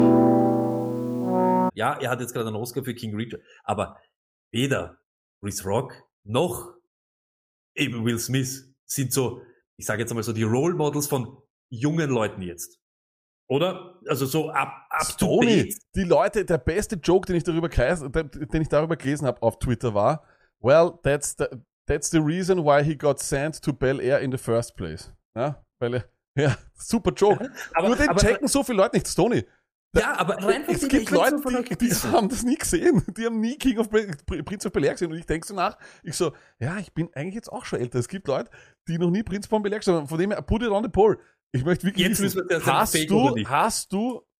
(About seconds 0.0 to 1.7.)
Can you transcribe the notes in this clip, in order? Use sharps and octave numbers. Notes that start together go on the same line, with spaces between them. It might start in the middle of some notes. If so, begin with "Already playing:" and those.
Already playing: B2 G3 A3 E4
F#3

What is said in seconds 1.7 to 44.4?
Ja, er hat jetzt gerade einen Oscar für King Richard. Aber weder Chris Rock noch eben Will Smith sind so, ich sage jetzt einmal so, die Role Models von jungen Leuten jetzt. Oder? Also so up, up to Tony, date. die Leute, der beste Joke, den ich darüber, kreis- den ich darüber gelesen habe auf Twitter war, well, that's the, that's the reason why he got sent to Bel Air in the first place. Ja, weil er, ja, super Joke. Aber, Nur den aber, checken so viele Leute nicht, Tony. ja, aber rein Es gibt ich Leute, so die, die haben das nie gesehen. Die haben nie King of Bel- Pr- Prince of Bel Air gesehen. Und ich denke so nach, ich so, ja, ich bin eigentlich jetzt auch schon älter. Es gibt Leute, die noch nie Prinz von Bel Air gesehen haben. Von dem her, put it on the pole. Ich möchte wirklich Jetzt wissen, müssen wir hast fake du, hast du